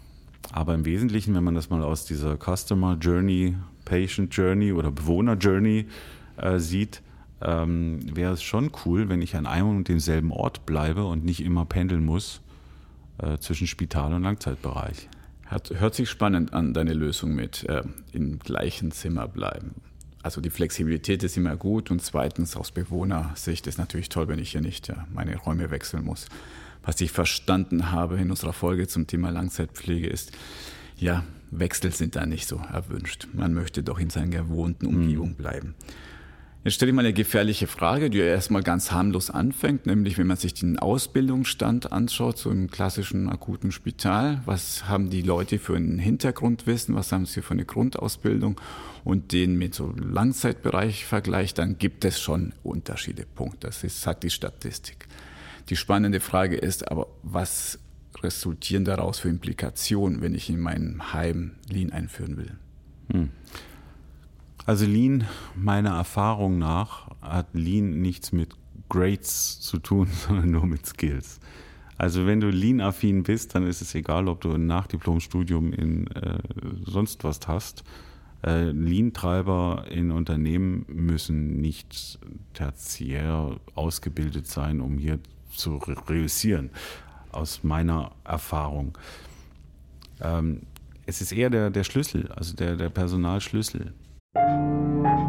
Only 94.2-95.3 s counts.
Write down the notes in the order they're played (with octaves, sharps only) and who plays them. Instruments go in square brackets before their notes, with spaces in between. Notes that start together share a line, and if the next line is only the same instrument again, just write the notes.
[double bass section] F1 F2 D3 [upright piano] F5
[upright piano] G#5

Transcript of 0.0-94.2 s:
Aber im Wesentlichen, wenn man das mal aus dieser Customer Journey, Patient Journey oder Bewohner Journey äh, sieht, ähm, wäre es schon cool, wenn ich an einem und demselben Ort bleibe und nicht immer pendeln muss äh, zwischen Spital und Langzeitbereich. Hört, hört sich spannend an, deine Lösung mit äh, im gleichen Zimmer bleiben. Also die Flexibilität ist immer gut und zweitens aus Bewohnersicht ist natürlich toll, wenn ich hier nicht meine Räume wechseln muss. Was ich verstanden habe in unserer Folge zum Thema Langzeitpflege ist, ja, Wechsel sind da nicht so erwünscht. Man möchte doch in seiner gewohnten Umgebung mhm. Jetzt stelle ich mal eine gefährliche Frage, die ja erstmal ganz harmlos anfängt, nämlich wenn man sich den Ausbildungsstand anschaut, so im klassischen akuten Spital, was haben die Leute für ein Hintergrundwissen, was haben sie für eine Grundausbildung und den mit so Langzeitbereich vergleicht, dann gibt es schon Unterschiede. Punkt. Das ist, sagt die Statistik. Die spannende Frage ist aber, was resultieren daraus für Implikationen, wenn ich in meinem Heim Lean einführen will? Hm. Also Lean, meiner Erfahrung nach, hat Lean nichts mit Grades zu tun, sondern nur mit Skills. Also wenn du Lean-affin bist, dann ist es egal, ob du ein Nachdiplomstudium in äh, sonst was hast. Äh, Lean-Treiber in Unternehmen müssen nicht tertiär ausgebildet sein, um hier zu realisieren, aus meiner Erfahrung. Ähm, es ist eher der, der Schlüssel, also der, der Personalschlüssel.